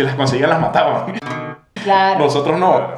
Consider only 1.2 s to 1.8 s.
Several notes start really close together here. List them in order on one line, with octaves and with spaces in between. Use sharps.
D3 B2 D#3